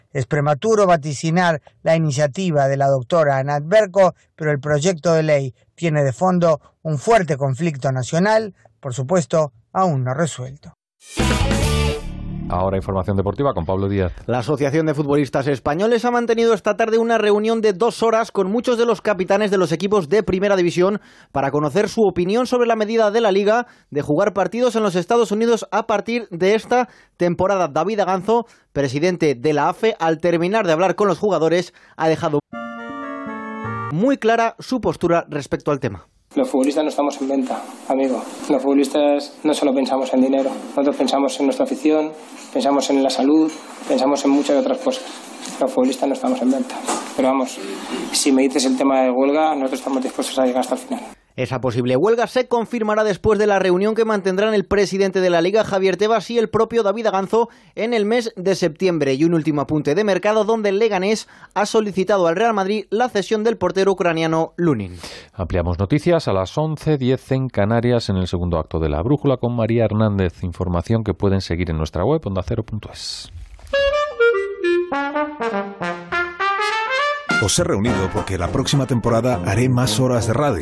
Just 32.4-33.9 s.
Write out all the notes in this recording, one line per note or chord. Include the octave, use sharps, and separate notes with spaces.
A#3 D5 F5
A#4 D5
C#4
C#5 E5
A3 A4 C#5
A2 G4 A#4